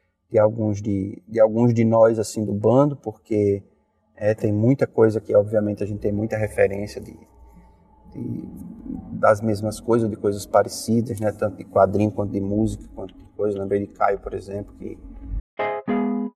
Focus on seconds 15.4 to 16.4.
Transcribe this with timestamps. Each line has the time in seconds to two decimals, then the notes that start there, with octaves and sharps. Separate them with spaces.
15.59 G#4 C5 D#5 E5 G#5
15.88 G#3 B3 G#4 F5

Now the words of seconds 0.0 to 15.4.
de alguns de, de alguns de nós assim do bando, porque é, tem muita coisa que, obviamente, a gente tem muita referência de, de, das mesmas coisas, de coisas parecidas, né? Tanto de quadrinho quanto de música, quanto de coisas. Lembrei de Caio, por exemplo, que,